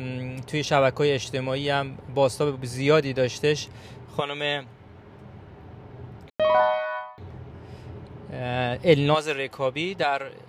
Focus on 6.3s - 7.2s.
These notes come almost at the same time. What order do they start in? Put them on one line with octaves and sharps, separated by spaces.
D#5 C#6 B5 F#5 A5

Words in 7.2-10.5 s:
الناز رکابی در